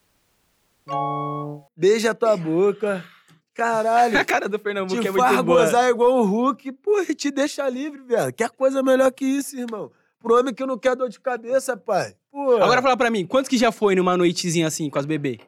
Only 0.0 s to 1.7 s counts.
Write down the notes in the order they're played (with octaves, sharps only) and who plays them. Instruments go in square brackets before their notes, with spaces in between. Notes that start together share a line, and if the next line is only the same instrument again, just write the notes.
[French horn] D3 [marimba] C#5 F5 G#5 [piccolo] C#6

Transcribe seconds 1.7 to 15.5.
beija tua boca. Caralho. A cara do Pernambuco te é muito faz boa. gozar igual o Hulk, porra, e te deixa livre, velho. Que coisa melhor que isso, irmão. Pro homem que não quer dor de cabeça, pai. Porra. Agora fala pra mim, quantos que já foi numa noitezinha assim com as bebês?